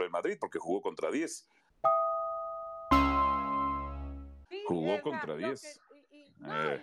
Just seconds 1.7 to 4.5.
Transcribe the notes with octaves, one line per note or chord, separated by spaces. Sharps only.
E5 G5 D#6
C#2 C#4 C6 E6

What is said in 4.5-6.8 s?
jugó contra 10. No, eh.